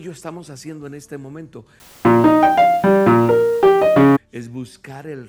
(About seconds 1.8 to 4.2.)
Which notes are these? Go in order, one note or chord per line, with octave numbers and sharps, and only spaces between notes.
A#2
D#4
G5
F5
G3
A#2
A#4
G4
D#5
C#3